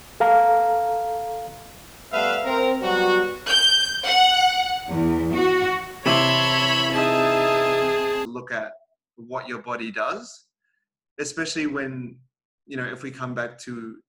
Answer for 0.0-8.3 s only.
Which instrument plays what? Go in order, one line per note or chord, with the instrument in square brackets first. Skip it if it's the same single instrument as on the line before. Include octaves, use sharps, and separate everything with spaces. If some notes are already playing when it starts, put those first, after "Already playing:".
[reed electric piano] A4 F5 A#5
[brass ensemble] G3 A3 B3 B4 E5 F5
C4 A#4
F#3 G3 B3 F#4
[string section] G6
F#5
E2
F#4
[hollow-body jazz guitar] C3 E3 E4 [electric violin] C#5 E5 [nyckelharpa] A5 C6 [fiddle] B5
[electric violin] C4 G#4 [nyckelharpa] D#4 E5 [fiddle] A5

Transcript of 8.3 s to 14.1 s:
look at what your body does, especially when you know if we come back to